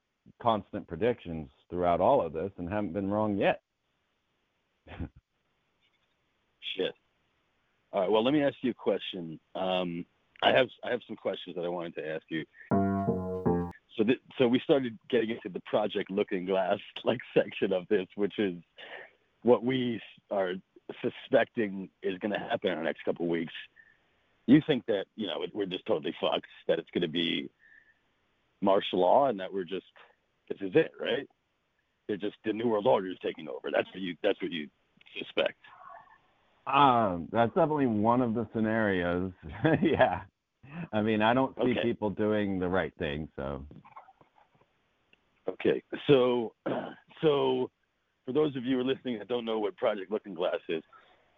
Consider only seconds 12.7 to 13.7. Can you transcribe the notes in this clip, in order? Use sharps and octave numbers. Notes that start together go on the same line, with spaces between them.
G2
F#2
F2